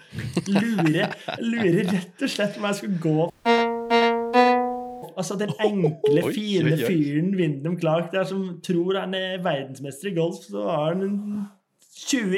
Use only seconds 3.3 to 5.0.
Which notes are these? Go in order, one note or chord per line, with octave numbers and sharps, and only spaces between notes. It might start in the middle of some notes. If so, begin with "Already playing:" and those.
A#3
A#3
B3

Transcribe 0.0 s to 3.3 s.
Lurer, lurer rett og slett om jeg skal gå